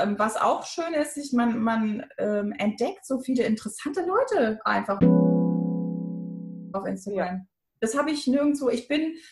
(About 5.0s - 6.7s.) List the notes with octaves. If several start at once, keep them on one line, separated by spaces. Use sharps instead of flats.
F3 G#3 B3 C#4 B4